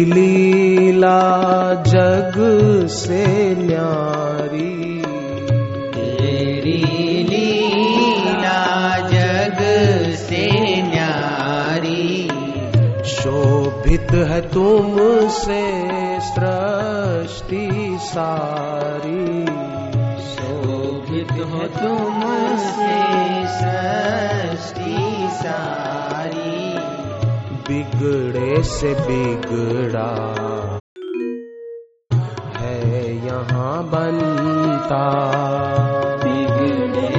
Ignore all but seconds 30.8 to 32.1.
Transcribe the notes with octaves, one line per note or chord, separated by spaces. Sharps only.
F#4
E4
F4
B3
A#4